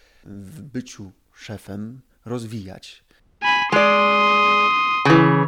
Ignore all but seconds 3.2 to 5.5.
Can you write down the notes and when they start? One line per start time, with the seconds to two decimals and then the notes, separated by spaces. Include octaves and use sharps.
3.43 G#5 B5
3.72 G#3 D5 C6 D#6
5.05 C#3 E3